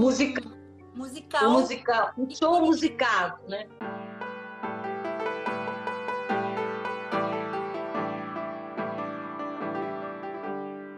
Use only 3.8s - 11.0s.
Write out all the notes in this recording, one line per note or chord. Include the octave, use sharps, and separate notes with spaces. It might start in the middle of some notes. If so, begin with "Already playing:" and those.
A2 G3
B4
A2 G3 A4
G4
E4
A4
B4
A2 G3 B4
B4
B4
B4
A2 G3 G4
A4
B4
A2 E3 G3 D5
A4
G4
E4
A2 E3 G3 D4
E4
A2 E3 G3 E4
D4
D4
D4
A2 E3 G3 E4
G4
E4
D4
G4
E4
D3 G3 G4